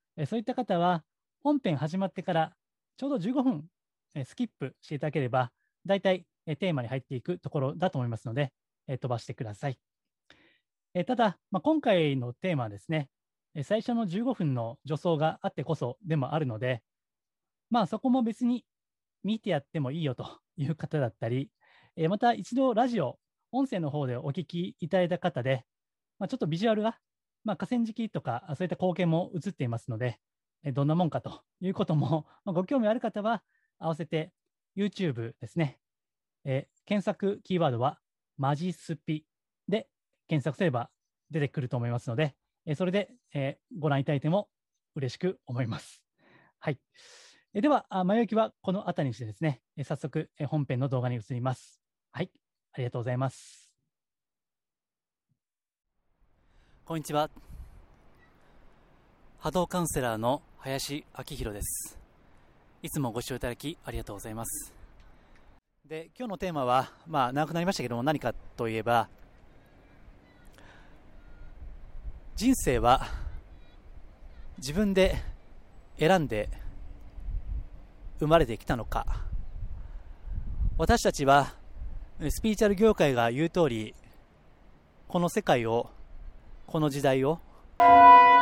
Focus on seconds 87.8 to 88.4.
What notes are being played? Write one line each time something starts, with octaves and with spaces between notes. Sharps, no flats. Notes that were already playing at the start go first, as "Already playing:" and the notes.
Already playing: B4 F5
B5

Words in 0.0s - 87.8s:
え、そういった方は本編始まってから ちょうど15分 スキップしていただければ、大体テーマに入っていくところだと思いますので、飛ばしてください。ただ、まあ、今回のテーマはですね、最初の15分の助走があってこそでもあるので、まあそこも別に見てやってもいいよという方だったり、また一度ラジオ、音声の方でお聞きいただいた方で、まあ、ちょっとビジュアルが、まあ、河川敷とかそういった光景も映っていますので、どんなもんかということも、まあ、ご興味ある方は、合わせて YouTube ですね、え検索キーワードはマジスピで検索すれば出てくると思いますので、えそれで、えご覧いただいても嬉しく思います。はい。えでは、前置きはこの辺りにしてですね、え早速、え本編の動画に移ります。はい。ありがとうございます。こんにちは。波動カウンセラーの林明宏です。いつもご視聴いただきありがとうございます。で、今日のテーマは、まあ、長くなりましたけども、何かといえば、人生は自分で選んで生まれてきたのか。私たちは、スピーチャル業界が言う通り、この世界を、この時代を、